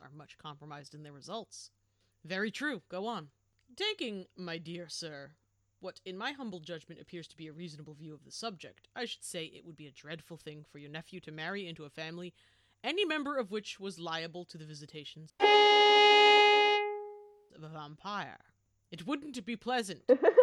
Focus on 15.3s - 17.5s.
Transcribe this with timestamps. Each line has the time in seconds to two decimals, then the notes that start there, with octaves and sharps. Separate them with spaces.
15.42 G#4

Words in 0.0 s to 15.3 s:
are much compromised in their results. Very true. Go on. Taking, my dear sir, what in my humble judgment appears to be a reasonable view of the subject, I should say it would be a dreadful thing for your nephew to marry into a family any member of which was liable to the visitations